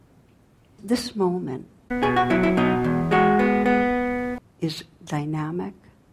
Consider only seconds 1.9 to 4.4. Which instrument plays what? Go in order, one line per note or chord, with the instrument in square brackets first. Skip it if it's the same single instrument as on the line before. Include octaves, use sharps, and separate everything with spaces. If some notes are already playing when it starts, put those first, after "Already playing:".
Already playing: [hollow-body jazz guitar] B3
B2 G#4
F#4
F#3 E4
E4
B2 D#4
E2
G#3 F#4
B3
B3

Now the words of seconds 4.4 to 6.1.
is dynamic,